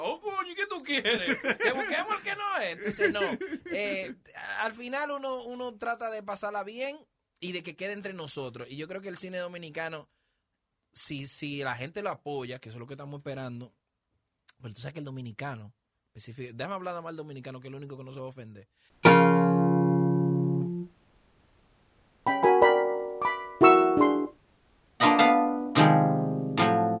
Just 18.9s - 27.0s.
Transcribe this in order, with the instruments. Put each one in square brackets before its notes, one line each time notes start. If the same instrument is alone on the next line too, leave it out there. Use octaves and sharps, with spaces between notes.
[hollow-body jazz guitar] C#3 F4 A#4 [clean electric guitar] F3
[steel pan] C#4 G5 B5
F#4 A#4 G#5 B5
A#4 D5 G5 B5
B5 D6
E4 F#4 A#4 C#6 E6
D4 G#4 C6
[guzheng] A#3 D4 F4 B4 D#5 F#5
B3 B4 F5 A5
C3 D#3 F3 G3 G#3
A2 F3 F#3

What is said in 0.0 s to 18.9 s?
Oh, coño, ¿qué tú quieres? Que busquemos el que no es. Entonces, no. Eh, al final uno, uno trata de pasarla bien y de que quede entre nosotros. Y yo creo que el cine dominicano, si, si la gente lo apoya, que eso es lo que estamos esperando, pero tú sabes que el dominicano, específico, déjame hablar nada más del dominicano, que es el único que no se va a ofender.